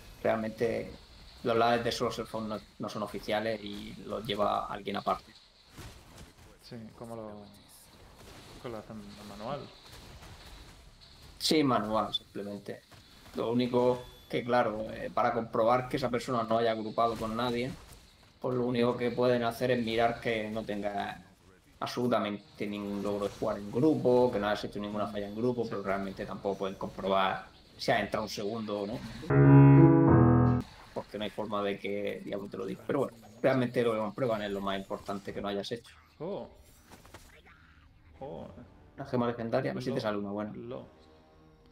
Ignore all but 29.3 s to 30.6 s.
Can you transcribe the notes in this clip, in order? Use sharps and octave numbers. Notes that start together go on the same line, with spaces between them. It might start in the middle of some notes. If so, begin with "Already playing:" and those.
Already playing: C#2
C#3
E3
E1